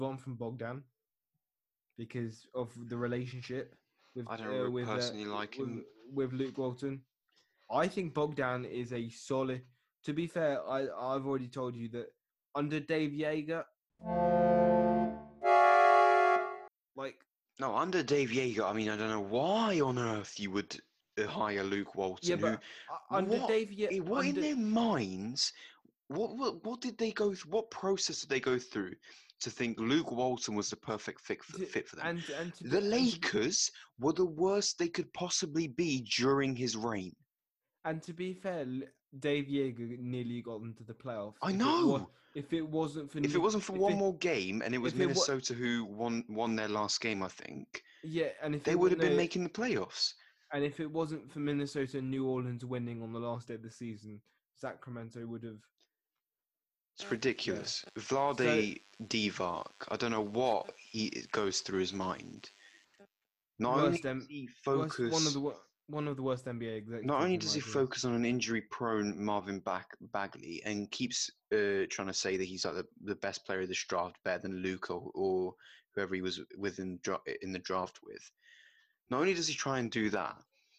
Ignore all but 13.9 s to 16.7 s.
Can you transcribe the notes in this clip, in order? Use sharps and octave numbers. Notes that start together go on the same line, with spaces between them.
D2 F3 A3
F#4 G#4 D5 E5 F5 G#5